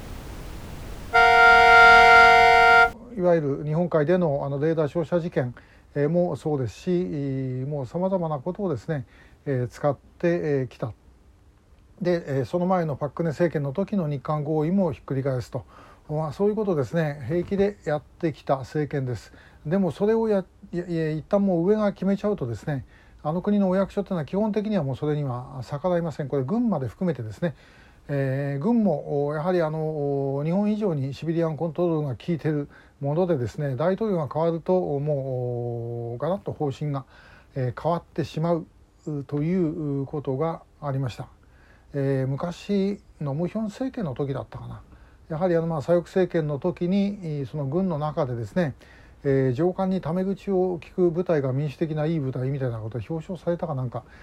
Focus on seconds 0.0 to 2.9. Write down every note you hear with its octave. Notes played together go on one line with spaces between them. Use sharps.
A#4 F5 F#5